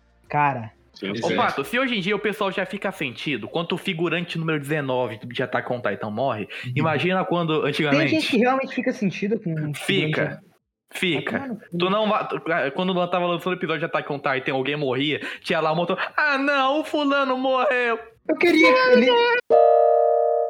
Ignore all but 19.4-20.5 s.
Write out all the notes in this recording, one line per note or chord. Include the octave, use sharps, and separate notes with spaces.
A#4 D5 D#5 F5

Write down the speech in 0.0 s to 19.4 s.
Cara, sim, Ô. Pato, se hoje em dia o pessoal já fica sentido quanto o figurante número 19 de Attack on Titan morre, imagina quando tem gente que antigamente. realmente fica sentido com. Fica. Fica. Tu não tu- Quando eu tava lançando o episódio de Attack on Titan, alguém morria, tinha lá um motor. Ah, não, o fulano morreu. Eu queria. Ele...